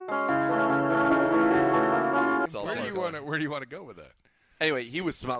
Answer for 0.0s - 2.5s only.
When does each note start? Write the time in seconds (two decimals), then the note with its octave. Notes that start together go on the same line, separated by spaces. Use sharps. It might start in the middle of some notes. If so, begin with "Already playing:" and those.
Already playing: F#4
0.08 G#3 C#4
0.28 C#3 E4
0.49 E3 A3 C#4
0.69 C#3
0.90 E3 A3 C#4
1.10 C#3 D#4
1.20 D#4
1.31 E3 A3 C#4 E4
1.41 F4
1.51 C#3 F#4
1.72 E3 A3 C#4
1.92 A#3
2.13 C#4 F4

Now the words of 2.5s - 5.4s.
It's all Where do you want to? Where do you want to go with that? Anyway, he was smiling.